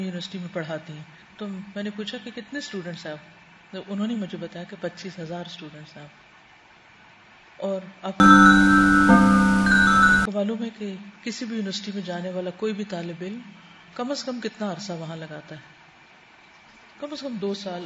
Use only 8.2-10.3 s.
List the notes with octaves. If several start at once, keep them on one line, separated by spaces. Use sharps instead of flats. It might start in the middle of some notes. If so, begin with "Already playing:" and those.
Already playing: G3 D4 E6 F#6 G6
E6
F#6
G3 C4
G6
F#6
E6
F#6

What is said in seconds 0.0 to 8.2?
یونیورسٹی میں پڑھاتی ہیں۔ تو میں نے پوچھا کہ کتنے اسٹوڈینٹس ہیں آپ؟ انہوں نے مجھے بتایا کہ پچیس ہزار اسٹوڈینٹس ہیں آپ۔ اور آپ